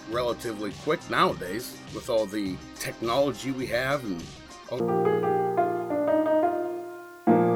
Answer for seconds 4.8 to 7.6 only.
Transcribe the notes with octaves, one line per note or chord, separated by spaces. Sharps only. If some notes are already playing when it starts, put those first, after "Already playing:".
Already playing: A#2 F3 A#3
G4
G#4
G4
F4
D4
D#4
D#4
F4
A#2 F3 A#3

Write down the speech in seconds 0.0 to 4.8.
relatively quick nowadays with all the technology we have and all